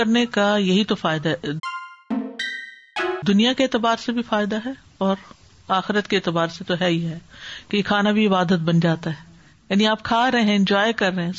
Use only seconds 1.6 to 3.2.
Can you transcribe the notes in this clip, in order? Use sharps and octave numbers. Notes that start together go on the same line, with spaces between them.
C6 F6
A3 A#3 C4
G6 A#6 B6
F4 F#4 D#5 E5 F#5 G#5